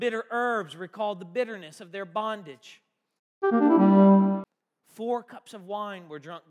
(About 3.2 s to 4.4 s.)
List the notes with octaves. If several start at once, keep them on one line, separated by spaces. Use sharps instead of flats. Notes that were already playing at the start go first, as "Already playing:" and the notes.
G4
A#3
D4
E4
G3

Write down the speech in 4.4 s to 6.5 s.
Four cups of wine were drunk